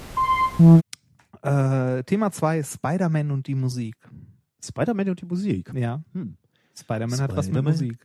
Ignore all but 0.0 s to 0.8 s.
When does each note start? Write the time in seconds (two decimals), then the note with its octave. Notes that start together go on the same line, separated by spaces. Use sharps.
0.17 C6
0.59 E3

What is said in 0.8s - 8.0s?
äh, Thema zwei Spider-Man und die Musik. Spider-Man und die Musik. Ja, Hm. Spider-Man hat was mit Musik.